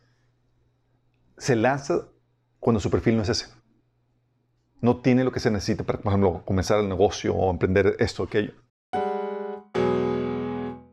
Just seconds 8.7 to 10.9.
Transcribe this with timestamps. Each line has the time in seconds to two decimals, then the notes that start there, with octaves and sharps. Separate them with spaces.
8.93 G3 G#3 F#5
9.74 E2 B2 F#3 G#3